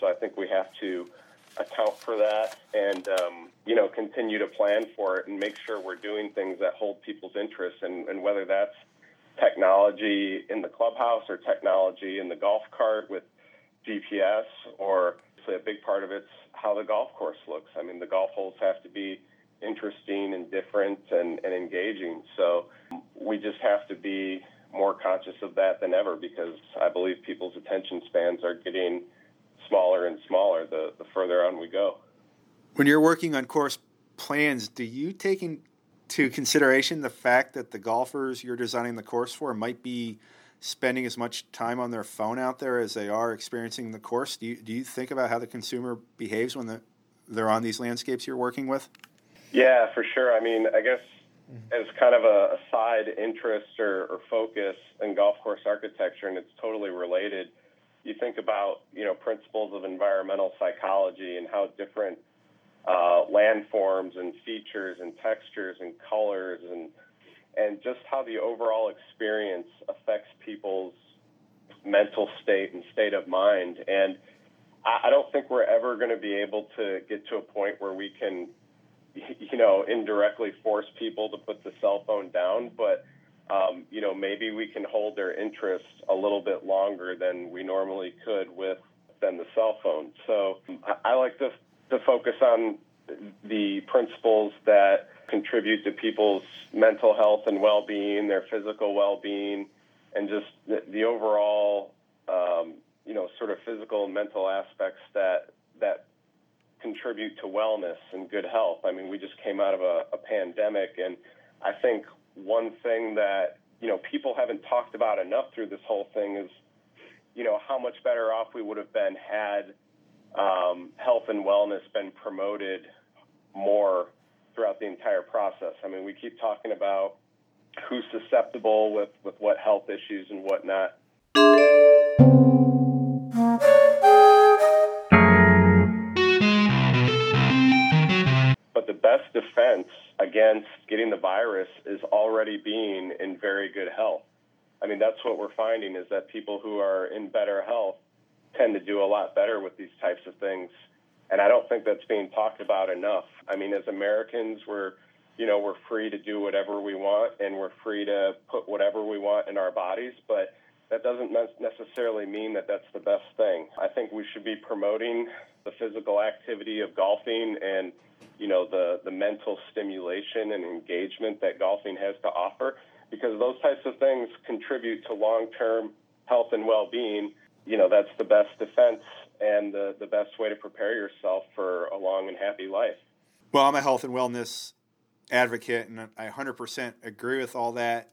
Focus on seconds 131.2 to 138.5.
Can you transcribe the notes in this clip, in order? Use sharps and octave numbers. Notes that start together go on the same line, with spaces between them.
D4 G#4 E5 C6
A4 D5
C#3 B3 C4
A#3
C#5 D5
G#4 G5
D#5
F#2 F3 A3 G#4 A#4
F#4
G#3
C2
B2
A4
C2
C4
G5
D#3
F#3
C3